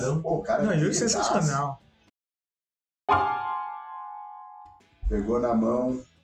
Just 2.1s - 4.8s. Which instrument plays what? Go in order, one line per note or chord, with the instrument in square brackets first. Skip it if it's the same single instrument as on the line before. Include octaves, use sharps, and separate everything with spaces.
[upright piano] F#5 G#5 A5 C6 D6 F6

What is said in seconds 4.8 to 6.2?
Pegou na mão,